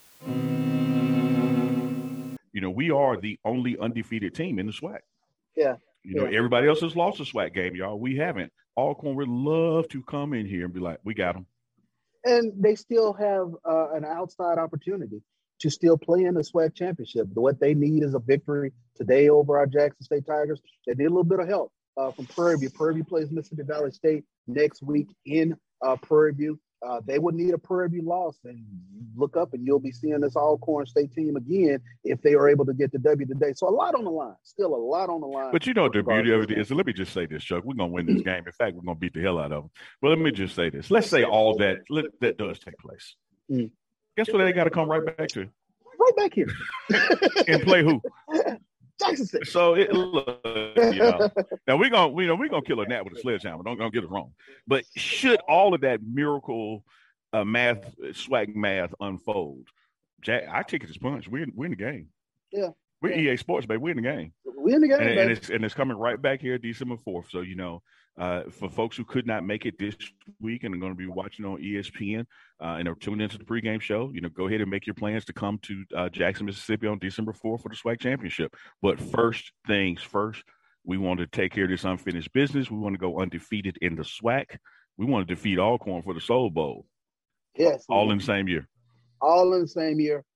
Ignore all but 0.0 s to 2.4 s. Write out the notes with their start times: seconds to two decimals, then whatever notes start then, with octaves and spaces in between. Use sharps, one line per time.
0.23 B2 D#3 C4